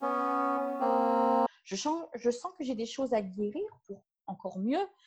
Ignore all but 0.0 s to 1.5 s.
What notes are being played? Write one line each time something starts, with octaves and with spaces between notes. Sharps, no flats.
B3 C#4
A#3 C4